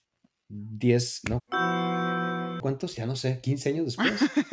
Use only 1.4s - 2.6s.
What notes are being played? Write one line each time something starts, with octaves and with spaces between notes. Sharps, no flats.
B2 F3 E4 F#4 F#5 E6 G6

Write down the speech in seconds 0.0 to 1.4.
10, ¿no?